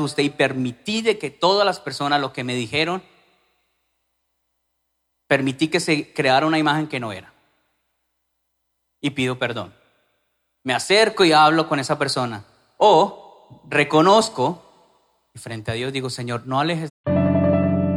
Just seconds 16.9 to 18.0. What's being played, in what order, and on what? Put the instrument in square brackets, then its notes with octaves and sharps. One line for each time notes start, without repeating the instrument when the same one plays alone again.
[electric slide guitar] F#2 C#3 E3 A3 D4 [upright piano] D5
[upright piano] E5
D5
E5
D5
E5
D5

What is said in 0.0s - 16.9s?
usted y permití de que todas las personas lo que me dijeron, permití que se creara una imagen que no era. Y pido perdón. Me acerco y hablo con esa persona. O reconozco y frente a Dios digo, Señor, no alejes